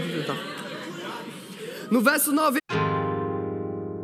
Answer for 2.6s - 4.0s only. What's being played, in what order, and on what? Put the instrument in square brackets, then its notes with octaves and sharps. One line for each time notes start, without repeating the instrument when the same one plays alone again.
[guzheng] F2 G#2 D#3 G3 F4 G#5